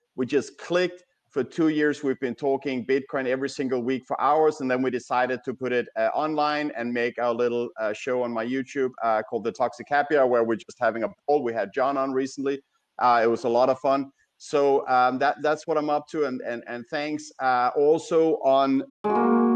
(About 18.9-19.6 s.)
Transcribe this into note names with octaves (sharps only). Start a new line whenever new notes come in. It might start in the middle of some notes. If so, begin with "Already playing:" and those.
G#3
F#4
A#3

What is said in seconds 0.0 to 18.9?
We just clicked. For two years we've been talking bitcoin every single week for hours and then we decided to put it uh, online and make our little uh, show on my youtube uh, called the toxic happy hour where we're just having a poll we had john on recently. Uh, it was a lot of fun. So um, that that's what i'm up to and and, and thanks uh, also on